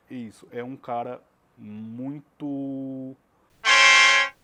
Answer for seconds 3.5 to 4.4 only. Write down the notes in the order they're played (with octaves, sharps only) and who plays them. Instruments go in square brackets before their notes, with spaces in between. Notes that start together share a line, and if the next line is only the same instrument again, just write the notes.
[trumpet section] A3 C#4 C5 C#5 G5 C6